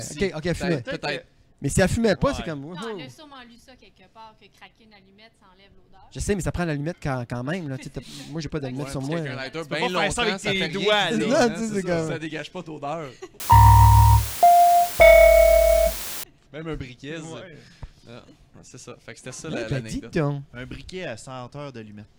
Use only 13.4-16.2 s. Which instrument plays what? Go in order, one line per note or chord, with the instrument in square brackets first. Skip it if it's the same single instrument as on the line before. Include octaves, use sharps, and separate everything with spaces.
[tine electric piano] C2 G#2 A#5 B5
F5
G#1 D#5 E5 C#7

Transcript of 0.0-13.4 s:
Ok, ok, elle fumait. Peut-être. Mais si elle fumait pas, Ouais. c'est comme. Non, elle a sûrement lu ça quelque part, que craquer une allumette, ça enlève l'odeur. Je sais, mais ça prend l'allumette quand, quand même. Là, tu moi, j'ai pas d'allumette Ouais, sur moi. là. lighter peux bien pas faire longtemps, ça avec tes rien doigts, là. hein, tu ça, comme- Ça dégage pas d'odeur.